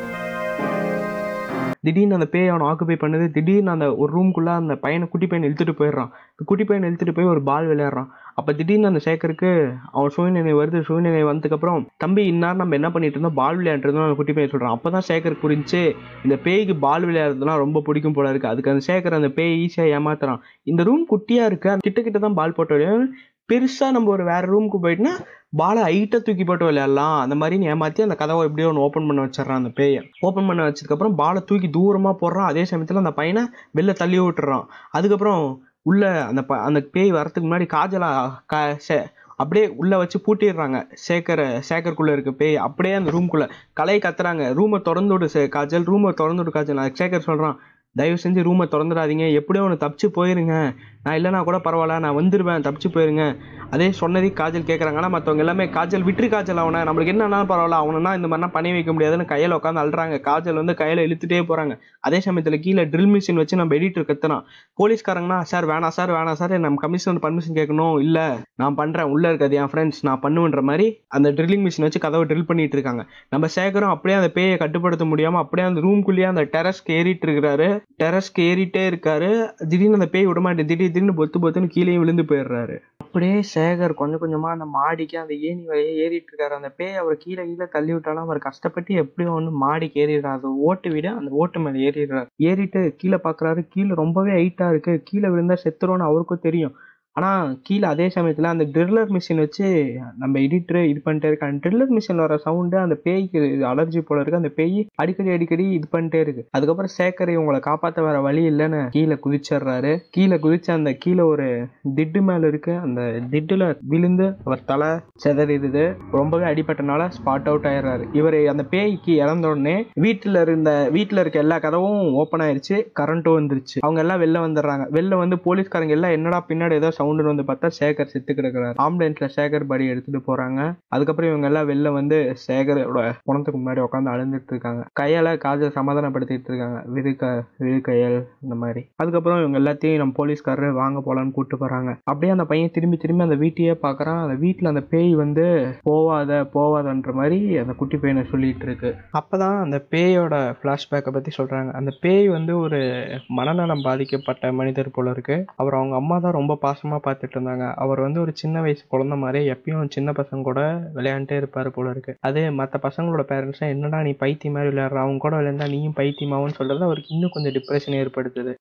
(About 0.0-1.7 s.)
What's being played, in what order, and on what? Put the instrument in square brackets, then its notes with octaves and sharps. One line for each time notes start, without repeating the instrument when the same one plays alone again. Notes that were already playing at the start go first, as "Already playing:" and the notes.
Already playing: [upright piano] A#2 F3 A#3 [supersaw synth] C5
[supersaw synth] D#5
[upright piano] D3 F3 G#3 D4 G4
D2 C3 F3